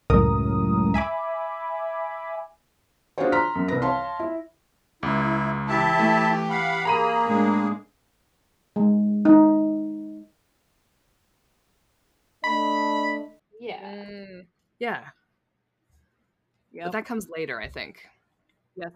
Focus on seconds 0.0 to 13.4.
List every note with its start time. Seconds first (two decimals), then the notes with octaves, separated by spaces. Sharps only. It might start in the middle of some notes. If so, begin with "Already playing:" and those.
0.10 C#2 F#2 A2 A#4 D#6
0.94 E5 G#5 B5 D6
3.18 D4 F4 F#4 G#4 C5 C#5
3.32 A#5 C6 F6 B6
3.55 F#2
3.68 C2 B4 A#6
3.82 C#5 F5 A5 C6
4.19 E4
5.03 C#2 E4
5.68 E3 E4 G4 E5 A5
5.99 A3
6.50 F5 F#5 B5
6.85 A#3 G#4 A#5 B5 D#7
7.26 A2 G#3 D4
8.76 G#3
9.25 D#4
12.44 A3 D4 D#5 B5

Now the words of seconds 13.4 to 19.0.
Yeah. Mm, Yeah, yep. but that comes later, I think. yes,